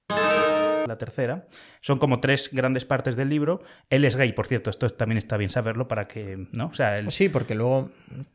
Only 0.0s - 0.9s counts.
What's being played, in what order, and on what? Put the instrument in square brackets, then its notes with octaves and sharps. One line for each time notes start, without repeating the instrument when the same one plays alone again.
[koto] G#3
A4
D#4
A#4
D#4